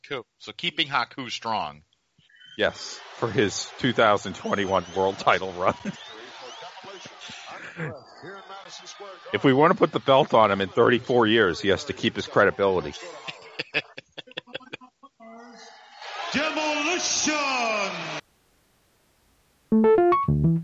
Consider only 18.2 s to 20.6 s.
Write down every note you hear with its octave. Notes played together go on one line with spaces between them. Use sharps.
A3
A4
F4
C#6
D2
E3